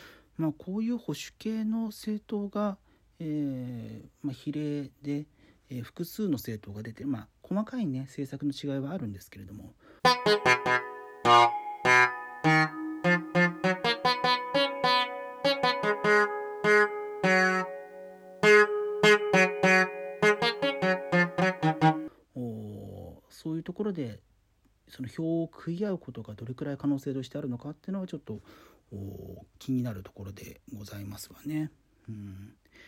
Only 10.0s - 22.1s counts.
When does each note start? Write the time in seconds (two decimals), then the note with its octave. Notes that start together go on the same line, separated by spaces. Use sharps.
10.05 B3
10.26 G#3
10.46 B2
10.66 B2
11.25 A#2
11.85 B2
12.44 D#3
13.04 F3
13.35 F3
13.64 F#3
13.84 A#3
14.05 B3
14.24 B3
14.54 C#4
14.84 B3
15.45 C#4
15.63 B3
15.83 G#3
16.04 G#3
16.64 G#3
17.24 F#3
18.43 G#3
19.03 G#3
19.33 F#3
19.63 F#3
20.22 G#3
20.42 A#3
20.62 C#4
20.82 F#3
21.12 F3
21.38 F3
21.42 F#3
21.63 D#3
21.81 D#3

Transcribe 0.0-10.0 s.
まあこういう保守系の政党が、えーまあ、比例で、えー、複数の政党が出てまあ細かいね政策の違いはあるんですけれども